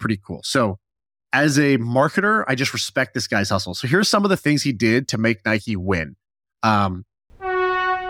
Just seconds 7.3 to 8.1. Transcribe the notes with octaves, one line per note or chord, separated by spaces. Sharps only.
F#4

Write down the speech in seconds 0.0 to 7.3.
pretty cool. So as a marketer, I just respect this guy's hustle. So here's some of the things he did to make Nike win. Um,